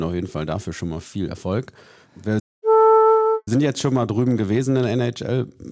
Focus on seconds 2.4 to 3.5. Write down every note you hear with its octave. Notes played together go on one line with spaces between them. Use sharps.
A4